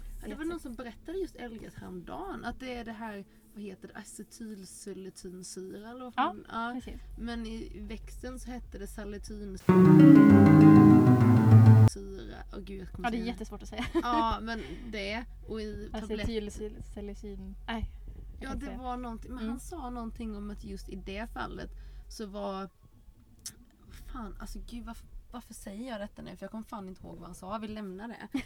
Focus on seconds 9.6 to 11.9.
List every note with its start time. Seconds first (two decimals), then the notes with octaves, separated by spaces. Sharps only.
9.69 F#3
9.85 D#3
9.99 C#4
10.15 G#3
10.30 G2
10.46 D#3
10.61 G#3
10.76 B2
10.90 B2
11.07 B2
11.20 A2
11.36 A2
11.51 A2
11.66 A2